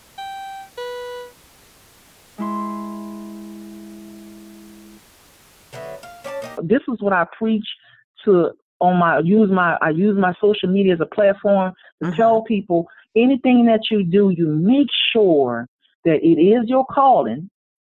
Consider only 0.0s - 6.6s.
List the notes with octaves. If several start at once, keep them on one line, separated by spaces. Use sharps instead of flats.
G5
B4
G#3 E4 C6
D3 F#3 B3 E5
F5
C#4 D5 G#5 A5
A#3 D#4 G4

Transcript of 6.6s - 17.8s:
This is what I preach to on my use my I use my social media as a platform to mm-hmm. tell people anything that you do, you make sure that it is your calling